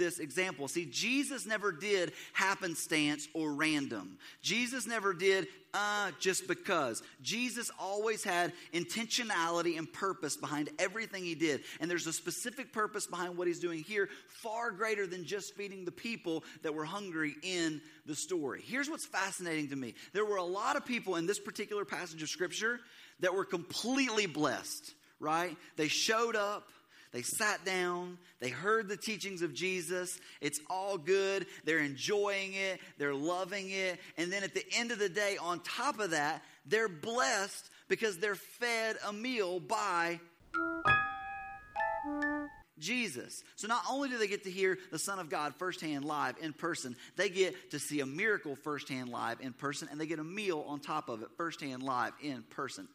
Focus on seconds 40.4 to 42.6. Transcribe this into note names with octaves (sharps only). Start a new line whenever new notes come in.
E4 E6 F6
G5 D#6 G#6 D#7
E5 G#5 A5 A6
D4
A6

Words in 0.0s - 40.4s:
this example. See, Jesus never did happenstance or random. Jesus never did uh, just because. Jesus always had intentionality and purpose behind everything he did. And there's a specific purpose behind what he's doing here, far greater greater than just feeding the people that were hungry in the story. Here's what's fascinating to me there were a lot of people in this particular passage of Scripture that were completely blessed, right? They showed up. They sat down, they heard the teachings of Jesus. It's all good. They're enjoying it, they're loving it. And then at the end of the day, on top of that, they're blessed because they're fed a meal by